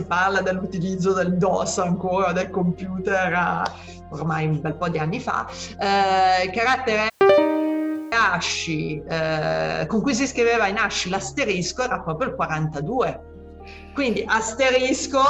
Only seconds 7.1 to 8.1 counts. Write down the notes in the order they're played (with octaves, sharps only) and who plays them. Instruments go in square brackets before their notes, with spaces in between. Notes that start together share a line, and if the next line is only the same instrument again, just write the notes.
[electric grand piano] G4
D5
D#4